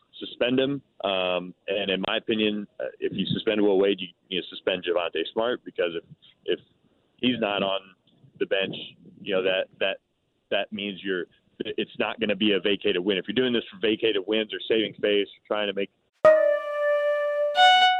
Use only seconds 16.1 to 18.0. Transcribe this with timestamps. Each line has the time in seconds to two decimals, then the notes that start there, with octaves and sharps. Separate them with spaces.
16.25 D5 D#5
17.56 F#5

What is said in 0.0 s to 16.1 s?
suspend him. Um, and in my opinion, uh, if you suspend Will Wade, you, suspend Javonte Smart because if if he's not on the bench, you know that that that means you're it's not going to be a vacated win. If you're doing this for vacated wins or saving face, trying to make